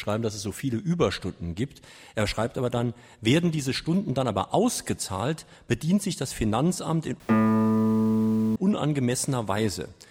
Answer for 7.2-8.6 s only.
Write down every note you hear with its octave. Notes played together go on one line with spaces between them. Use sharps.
A2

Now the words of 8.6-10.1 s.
unangemessener Weise.